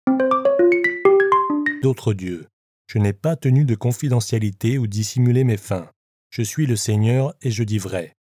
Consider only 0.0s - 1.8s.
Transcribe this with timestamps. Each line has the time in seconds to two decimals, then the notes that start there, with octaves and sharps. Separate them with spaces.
0.07 C4
0.20 C5
0.31 D6
0.45 C#5
0.59 F4
0.72 C#7
0.84 B6
1.05 G4
1.20 G#6
1.32 C6
1.50 D4
1.66 A#6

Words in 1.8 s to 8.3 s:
d'autre Dieu. Je n'ai pas tenu de confidentialité ou dissimulé mes fins. Je suis le Seigneur et je dis vrai.